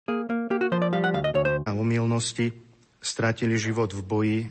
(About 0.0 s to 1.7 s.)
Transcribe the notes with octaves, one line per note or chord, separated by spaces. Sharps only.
A#3 G#4
A#3
A#3 G4
F#4
F3 C5
D5
G3 F5
F#5
D2 F5
D#5
D2 C#5
C5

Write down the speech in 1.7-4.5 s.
a umilnosti stratili život v boji